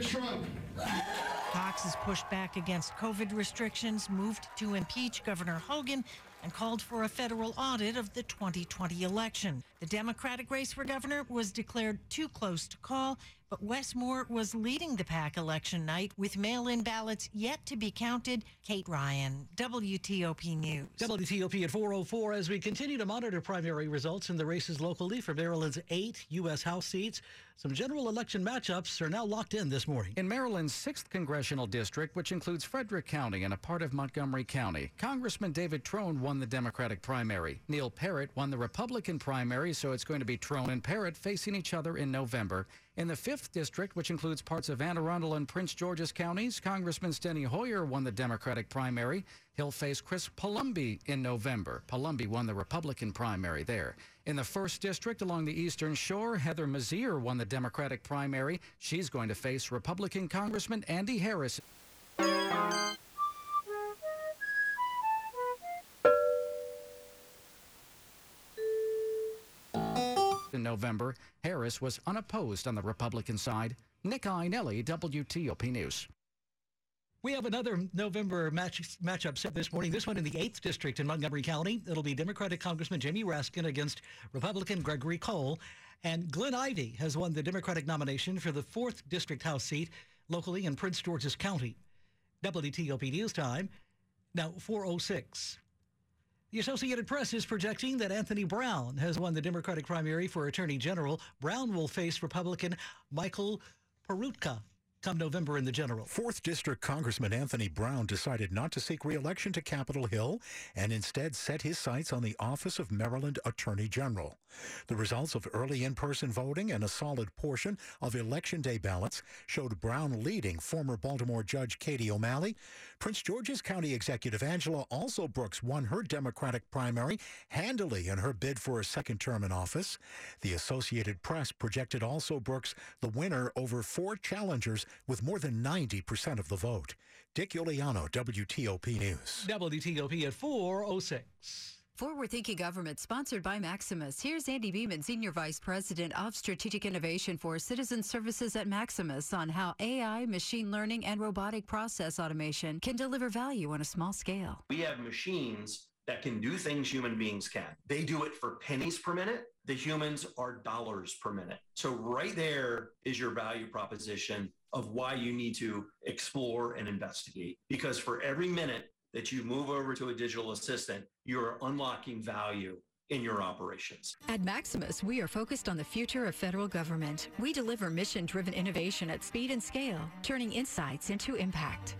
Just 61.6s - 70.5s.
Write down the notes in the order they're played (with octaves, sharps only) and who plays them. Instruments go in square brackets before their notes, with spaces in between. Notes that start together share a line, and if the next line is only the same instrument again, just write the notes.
[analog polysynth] G3 G#6 [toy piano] E4 [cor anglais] C#5
[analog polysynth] F3 [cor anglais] G#3 [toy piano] G5 D#6
[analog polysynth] G6 C7
[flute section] D6
G#4
D#5
G#6
B5
A5
B4
F5
[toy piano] B4 D5
[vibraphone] A4
[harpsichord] A1
B3
G4
D6